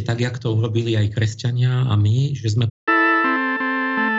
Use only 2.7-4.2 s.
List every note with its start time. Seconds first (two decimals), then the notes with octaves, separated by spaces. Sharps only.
2.88 E4 A4
3.24 C4
3.60 C4
3.97 A3